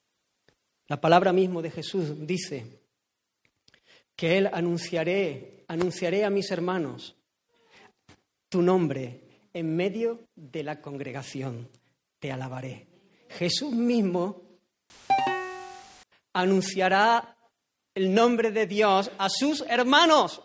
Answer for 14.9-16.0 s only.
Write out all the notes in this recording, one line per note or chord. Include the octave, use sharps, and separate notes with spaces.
G5
A#5
F#4